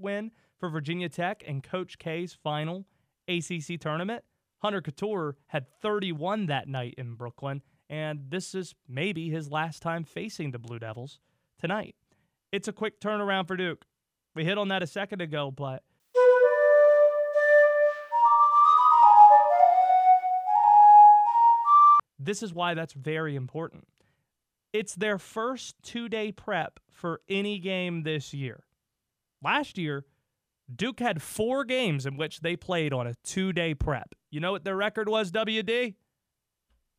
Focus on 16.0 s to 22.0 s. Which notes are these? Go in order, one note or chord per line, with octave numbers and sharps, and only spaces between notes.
B4
B4
D5
D5
A#5
D6
D6
D6
D#6
B5
A#5
G#5
G#5
D5
F5
F#5
G#5
A#5
G#5
A#5
D6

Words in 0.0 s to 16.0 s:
win for Virginia Tech and Coach K's final ACC tournament. Hunter Cattoor had 31 that night in Brooklyn, and this is maybe his last time facing the Blue Devils tonight. It's a quick turnaround for Duke. We hit on that a second ago, but